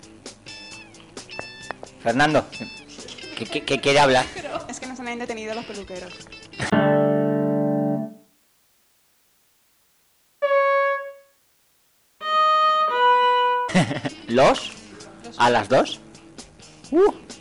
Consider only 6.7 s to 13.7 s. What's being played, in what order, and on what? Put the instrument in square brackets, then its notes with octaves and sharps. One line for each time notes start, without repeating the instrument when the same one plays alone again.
[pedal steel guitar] D3 G3 A3
[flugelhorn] C#5
[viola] D#5
B4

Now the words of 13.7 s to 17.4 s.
¿Los? ¿A las dos? Uh,